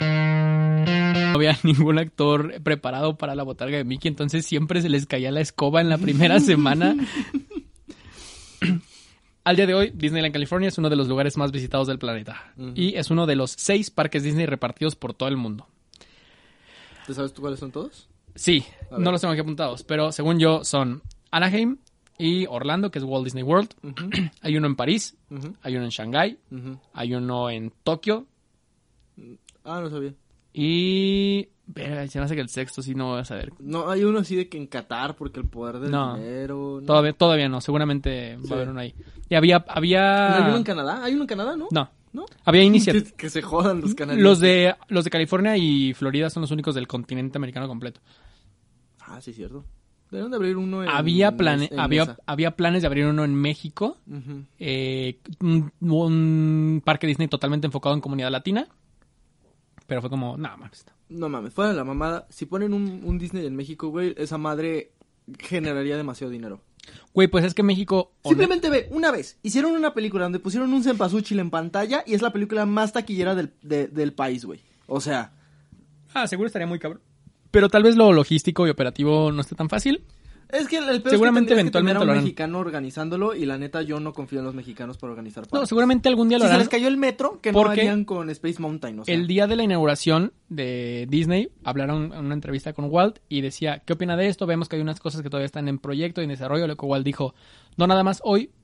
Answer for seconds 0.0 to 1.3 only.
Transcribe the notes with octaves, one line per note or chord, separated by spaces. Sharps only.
D#3
F3
F3